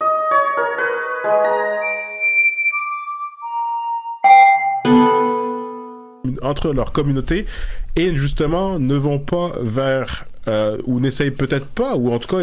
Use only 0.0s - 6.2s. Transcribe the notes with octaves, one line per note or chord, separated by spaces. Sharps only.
D#5
C#5
A#4
B4
G#3
A#5
D7
D6
A#5
G5 C7
B3 A4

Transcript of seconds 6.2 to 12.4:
entre leur communauté et justement ne vont pas vers euh, ou n'essayent peut-être pas ou en tout cas